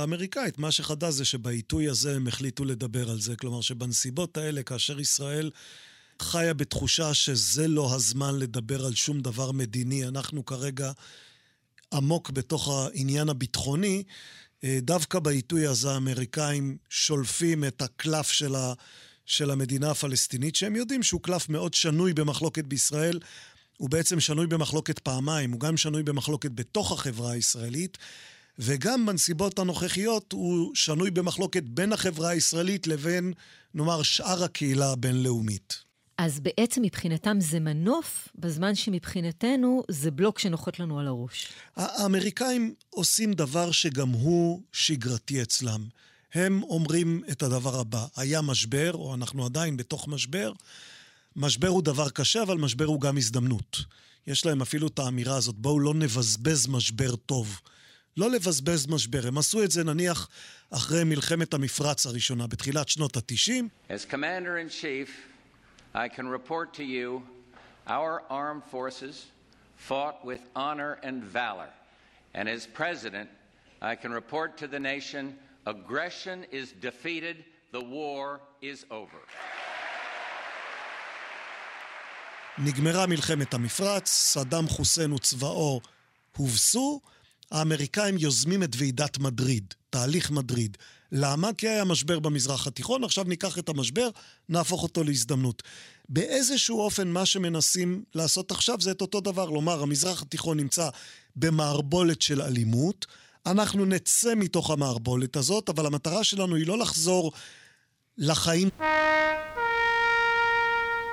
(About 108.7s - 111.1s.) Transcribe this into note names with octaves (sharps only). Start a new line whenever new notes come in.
D#4
A#4